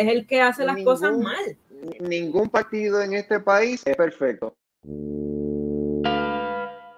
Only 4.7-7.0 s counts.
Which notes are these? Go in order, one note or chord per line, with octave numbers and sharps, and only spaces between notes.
D2
B4 F5